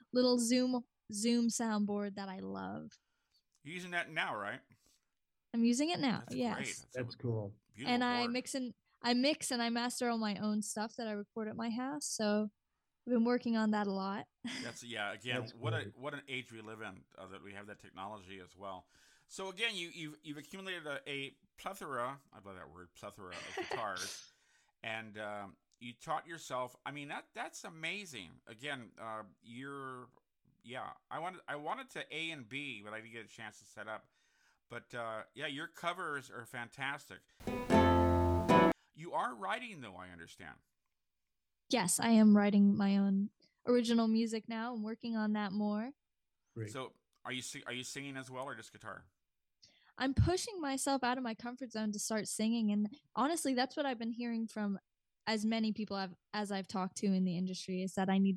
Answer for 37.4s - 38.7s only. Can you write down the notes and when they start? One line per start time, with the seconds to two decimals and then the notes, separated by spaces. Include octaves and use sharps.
37.47 B3
37.70 F2 A3 A4
38.49 E3 F#3 B3 D4 E4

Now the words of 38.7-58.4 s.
You are writing though, I understand. yes, I am writing my own original music now. I'm working on that more. Great. So are you are you singing as well or just guitar? I'm pushing myself out of my comfort zone to start singing. And honestly, that's what I've been hearing from as many people I've, as I've talked to in the industry is that I need